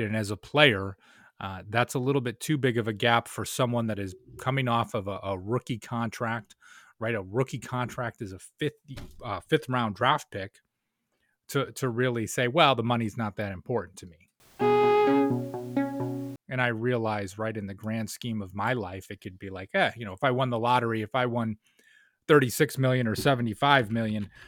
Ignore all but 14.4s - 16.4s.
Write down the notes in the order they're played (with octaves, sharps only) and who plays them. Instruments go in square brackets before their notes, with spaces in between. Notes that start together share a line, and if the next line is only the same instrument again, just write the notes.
[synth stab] B2 [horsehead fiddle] G#4
[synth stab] B2
C#4
B2
B2
C#4
B2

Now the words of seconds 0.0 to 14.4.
And as a player, uh, that's a little bit too big of a gap for someone that is coming off of a, a rookie contract, right? A rookie contract is a fifth uh, fifth round draft pick to to really say, well, the money's not that important to me.